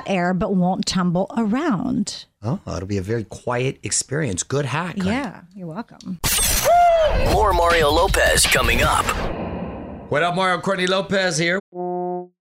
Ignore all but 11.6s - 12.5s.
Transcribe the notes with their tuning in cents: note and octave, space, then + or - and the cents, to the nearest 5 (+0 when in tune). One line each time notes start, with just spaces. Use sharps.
F3 +40